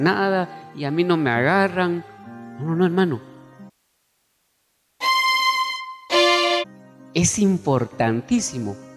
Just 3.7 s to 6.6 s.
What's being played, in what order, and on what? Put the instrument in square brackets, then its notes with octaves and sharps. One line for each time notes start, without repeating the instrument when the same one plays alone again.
[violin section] C6
F4 D5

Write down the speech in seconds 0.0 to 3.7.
nada y a mí no me agarran. No, no, hermano.